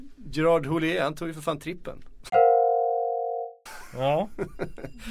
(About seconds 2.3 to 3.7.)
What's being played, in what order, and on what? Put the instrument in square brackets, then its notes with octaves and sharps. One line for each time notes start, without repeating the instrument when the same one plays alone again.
[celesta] A#4 C5 F5 F#5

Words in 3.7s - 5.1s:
Ja.